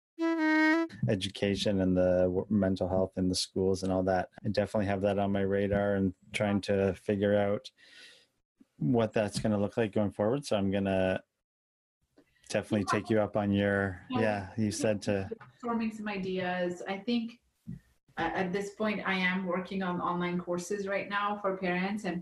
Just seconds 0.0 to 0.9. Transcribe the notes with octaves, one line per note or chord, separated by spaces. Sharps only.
E4
E4
D#4
E4